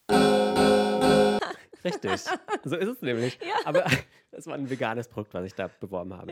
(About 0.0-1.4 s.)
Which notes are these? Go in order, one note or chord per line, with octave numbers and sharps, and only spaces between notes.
G#2 F#3 C4
G#2 F#3 C4
G#2 F#3 C4